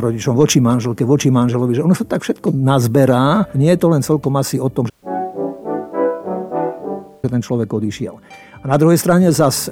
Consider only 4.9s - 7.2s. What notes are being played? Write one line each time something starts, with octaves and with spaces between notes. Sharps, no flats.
A2 F#3 C#4 F#4
G2 E3 G3 C#4
A2 E3 A3 D4 F#4
G3 C#4 E4 B4
G2 D3 F#3 A3
E3 B3 D4 F#4
F#2 D3 G3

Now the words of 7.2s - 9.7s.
že ten človek odišiel. A na druhej strane zas,